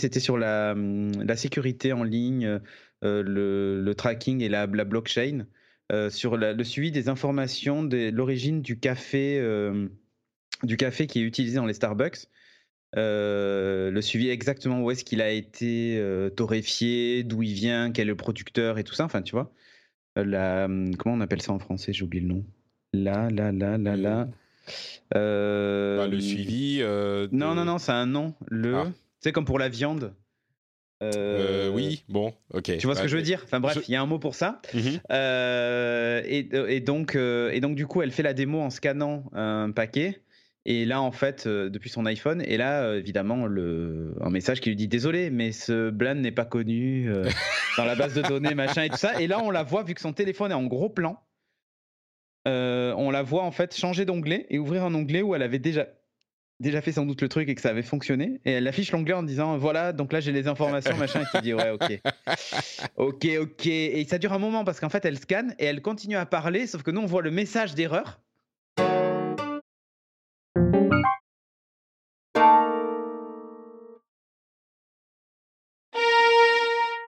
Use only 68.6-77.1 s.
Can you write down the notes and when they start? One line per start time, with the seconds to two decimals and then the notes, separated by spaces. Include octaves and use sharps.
68.77 D#3 F#3 A3
69.38 D4
70.56 E2 A#2 F3
70.73 G3 G#3 C#4 G4
70.89 F#2 B2 D4 D#6 F6 C#7
71.04 G5 C6 C#6
72.35 A3 A#3 D#4 A4 A#4
75.97 A#4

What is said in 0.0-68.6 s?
C'était sur la, la sécurité en ligne, le, le, tracking et la, la blockchain, sur la, le suivi des informations de l'origine du café du café qui est utilisé dans les Starbucks. Euh, le suivi exactement où est-ce qu'il a été euh, torréfié, d'où il vient, quel est le producteur et tout ça. Enfin, tu vois. La, comment on appelle ça en français J'ai oublié le nom. Là, là, là, là, là. Euh... Bah, le suivi. Euh, de... Non, non, non, c'est un nom. Le. Ah. C'est comme pour la viande. Euh... oui, bon, ok. Tu vois ce que je veux dire? Enfin bref, il je... y a un mot pour ça. Mm -hmm. et, et, donc, et donc, du coup, elle fait la démo en scannant un paquet. Et là, en fait, euh, depuis son iPhone, et là, euh, évidemment, le, un message qui lui dit Désolé, mais ce Blan n'est pas connu euh, dans la base de données, machin et tout ça. Et là, on la voit, vu que son téléphone est en gros plan, on la voit en fait changer d'onglet et ouvrir un onglet où elle avait déjà, déjà fait sans doute le truc et que ça avait fonctionné. Et elle affiche l'onglet en disant Voilà, donc là, j'ai les informations, machin. Et qui dit Ouais, ok. Ok, ok. Et ça dure un moment parce qu'en fait, elle scanne et elle continue à parler, sauf que nous, on voit le message d'erreur